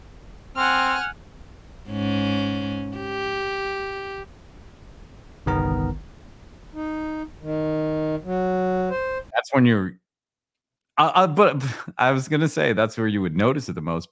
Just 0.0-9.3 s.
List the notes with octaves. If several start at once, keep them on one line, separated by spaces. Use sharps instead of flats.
C4 F#5 G#5 F6
G#2 C#4
G4
G1 C2 D#3 B3 A#4 A#5
D#4
D#3
F#3
C5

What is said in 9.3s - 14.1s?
That's when you're. Uh, uh, but I was gonna say that's where you would notice it the most.